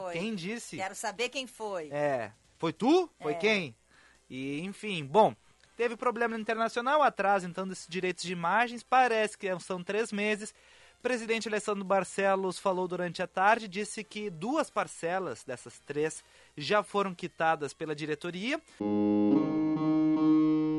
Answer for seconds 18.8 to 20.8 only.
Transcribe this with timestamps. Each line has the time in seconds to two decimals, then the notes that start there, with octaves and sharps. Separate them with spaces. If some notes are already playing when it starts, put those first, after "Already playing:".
Already playing: G#2
19.30 C#3
19.35 D#3
19.76 D#3
20.16 D#3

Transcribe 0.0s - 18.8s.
foi? Quem disse? Quero saber quem foi. É. Foi tu? Foi É. quem? E, enfim, bom, teve problema no internacional, atraso então desses direitos de imagens, parece que são três meses. O presidente Alessandro Barcelos falou durante a tarde, disse que duas parcelas dessas três já foram quitadas pela diretoria